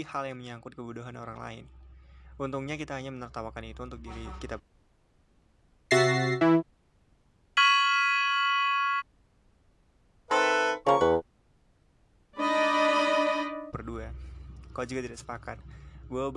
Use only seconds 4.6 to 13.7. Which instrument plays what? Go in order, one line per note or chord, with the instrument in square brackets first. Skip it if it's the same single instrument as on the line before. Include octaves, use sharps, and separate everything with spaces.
[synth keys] C3 F#4 E5 A6 A#6 C7
E3 E4
[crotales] C#6 F6 G#6 B6 D#7 F#7
[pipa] D#3 C4 [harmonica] A4 B4 E5
[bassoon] C#3 [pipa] F3 A#3 [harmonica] C#6
[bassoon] E2 [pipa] B4
[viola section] D4 D#4 D5 D#5 B5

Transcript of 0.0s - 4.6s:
hal yang menyangkut kebodohan orang lain. Untungnya kita hanya menertawakan itu untuk diri kita